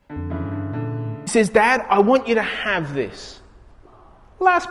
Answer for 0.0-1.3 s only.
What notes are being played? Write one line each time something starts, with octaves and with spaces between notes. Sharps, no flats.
D3
F2
C#3 E3
G2
D3
A#2 D3
A2